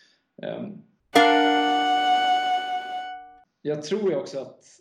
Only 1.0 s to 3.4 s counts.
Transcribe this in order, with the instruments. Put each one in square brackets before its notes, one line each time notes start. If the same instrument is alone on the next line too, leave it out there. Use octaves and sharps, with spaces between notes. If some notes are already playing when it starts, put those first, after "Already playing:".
[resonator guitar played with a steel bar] D4 A#4 F5 [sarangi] F#5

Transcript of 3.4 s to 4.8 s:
jag tror ju också att